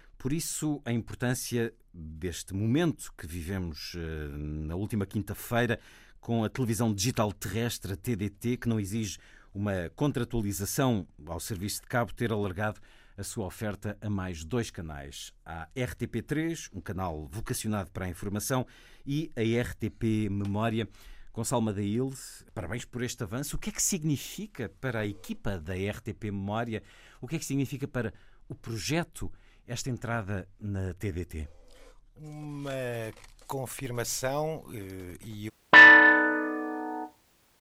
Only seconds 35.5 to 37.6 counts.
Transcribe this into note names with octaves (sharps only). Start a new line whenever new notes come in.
B3 D#4 A4 D5 B5